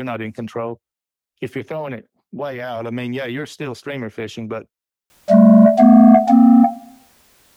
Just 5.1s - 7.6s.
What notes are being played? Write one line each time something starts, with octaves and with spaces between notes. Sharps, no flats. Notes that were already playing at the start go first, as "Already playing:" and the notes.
G3 A3
A3 B3
A#3 C4